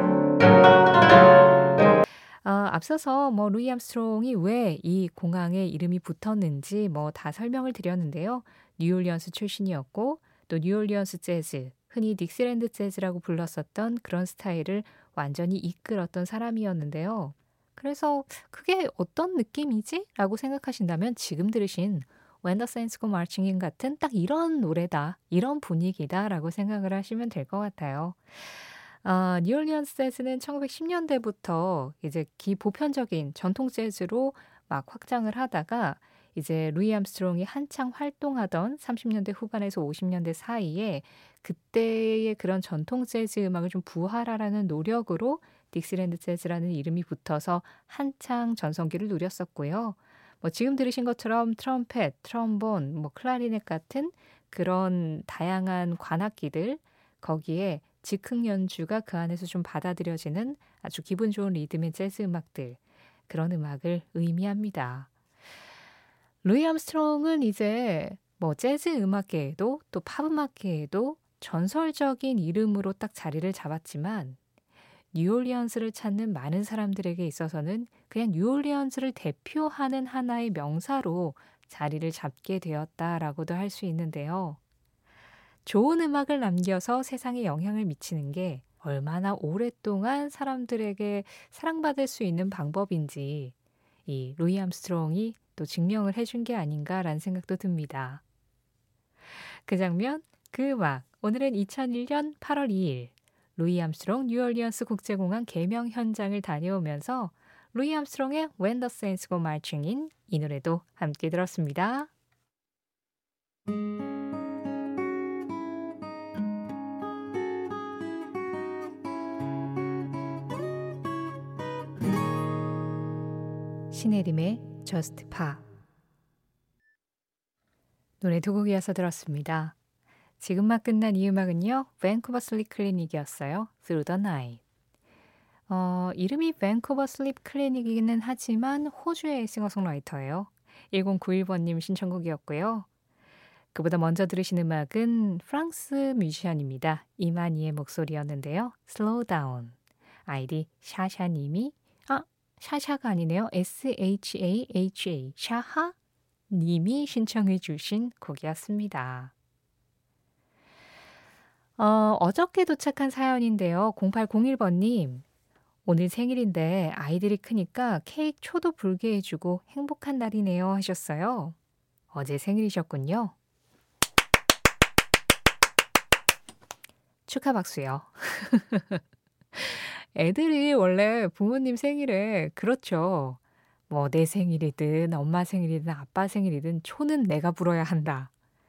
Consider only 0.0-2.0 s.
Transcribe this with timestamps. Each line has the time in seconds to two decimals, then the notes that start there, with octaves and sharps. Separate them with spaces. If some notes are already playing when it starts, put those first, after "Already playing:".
Already playing: D3 F#3 A3 C4
0.40 C#3 F#3 A3 A#4
0.64 F#4
0.86 F#4
0.94 F4
1.02 E4
1.09 C#3 F#3 A3 F4
1.78 D#3 G#3 C4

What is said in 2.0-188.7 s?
어, 앞서서 뭐 루이 암스트롱이 왜 이 공항에 이름이 붙었는지 뭐 다 설명을 드렸는데요. 뉴올리언스 출신이었고 또또 뉴올리언스 재즈, 흔히 딕시랜드 재즈라고 불렀었던 그런 스타일을 완전히 이끌었던 사람이었는데요. 그래서 그게 어떤 느낌이지? 라고 생각하신다면 지금 들으신 When the Saints Go Marching In 같은 딱 이런 노래다, 이런 분위기다 라고 생각을 하시면 될 것 같아요. 아, 뉴올리언스 재즈는 1910년대부터 이제 보편적인 전통 재즈로 막 확장을 하다가 이제 루이 암스트롱이 한창 활동하던 30년대 후반에서 50년대 사이에 그때의 그런 전통 재즈 음악을 좀 부활하려는 노력으로 딕시랜드 재즈라는 이름이 붙어서 한창 전성기를 누렸었고요. 뭐 지금 들으신 것처럼 트럼펫, 트럼본, 뭐 클라리넷 같은 그런 다양한 관악기들 거기에 즉흥 연주가 그 안에서 좀 받아들여지는 아주 기분 좋은 리듬의 재즈 음악들 그런 음악을 의미합니다. 루이 암스트롱은 이제 뭐 재즈 음악계에도 또 팝 음악계에도 전설적인 이름으로 딱 자리를 잡았지만 뉴올리언스를 찾는 많은 사람들에게 있어서는 그냥 뉴올리언스를 대표하는 하나의 명사로 자리를 잡게 되었다라고도 할 수 있는데요. 좋은 음악을 남겨서 세상에 영향을 미치는 게 얼마나 오랫동안 사람들에게 사랑받을 수 있는 방법인지 이 루이 암스트롱이 또 증명을 해준 게 아닌가라는 생각도 듭니다. 그 장면, 그 음악. 오늘은 2001년 8월 2일 루이 암스트롱 뉴올리언스 국제공항 개명 현장을 다녀오면서 루이 암스트롱의 When the Saints Go Marching In 이 노래도 함께 들었습니다. 신혜림의 Just Pop 노래 두 곡 이어서 들었습니다. 지금 막 끝난 이 음악은요. Vancouver Sleep Clinic이었어요. Through the Night. 어, 이름이 밴쿠버 슬립 클리닉이기는 하지만 호주의 싱어송라이터예요. 1091번님 신청곡이었고요. 그보다 먼저 들으신 음악은 프랑스 뮤지션입니다. 이만희의 목소리였는데요. Slow Down. 아이디 샤샤님이 아 샤샤가 아니네요. S-H-A-H-A 샤하 님이 신청해 주신 곡이었습니다. 어, 어저께 도착한 사연인데요. 0801번님. 오늘 생일인데 아이들이 크니까 케이크 초도 불게 해주고 행복한 날이네요 하셨어요. 어제 생일이셨군요. 축하 박수요. 애들이 원래 부모님 생일에 그렇죠. 뭐 내 생일이든 엄마 생일이든 아빠 생일이든 초는 내가 불어야 한다.